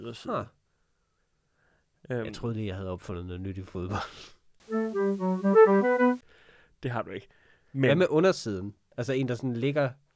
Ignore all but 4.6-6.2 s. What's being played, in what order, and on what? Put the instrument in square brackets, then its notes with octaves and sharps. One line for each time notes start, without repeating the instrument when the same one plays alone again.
[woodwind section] A3 A4
G3 G4
F#3 F#4
G3 G4
A4
G3 G4
B3 B4
B3 B4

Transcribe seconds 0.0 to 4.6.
yderside. Huh. Øhm, Jeg troede lige, jeg havde opfundet noget nyt i fodbold.